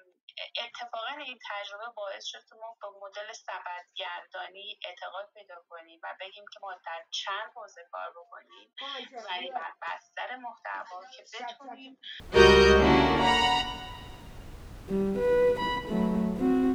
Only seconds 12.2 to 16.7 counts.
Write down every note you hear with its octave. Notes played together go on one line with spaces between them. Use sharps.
C#2 G3 F#4 A#4 D#5 G6
D3 A#3 C#4 D4 E4 F#4
F#5 A#5 B5
G3
B4
B5
F#3 A3
C4 F#4